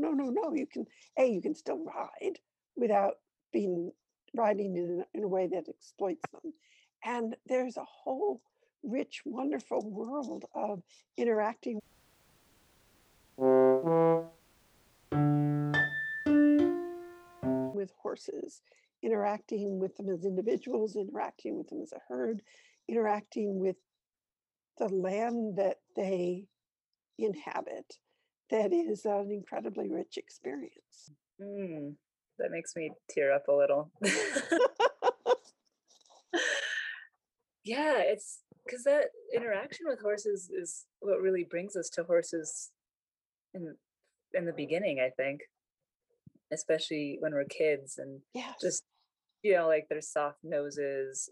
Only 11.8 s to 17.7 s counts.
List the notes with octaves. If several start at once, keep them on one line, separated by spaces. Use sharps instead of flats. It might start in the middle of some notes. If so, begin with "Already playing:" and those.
C3
E3
D3
A6
D4
F4
C3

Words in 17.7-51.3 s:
with horses, interacting with them as individuals, interacting with them as a herd, interacting with the land that they inhabit. That is an incredibly rich experience. Mm, that makes me tear up a little. yeah, it's because that interaction with horses is what really brings us to horses in in the beginning, I think, especially when we're kids and yes. just, you know, like their soft noses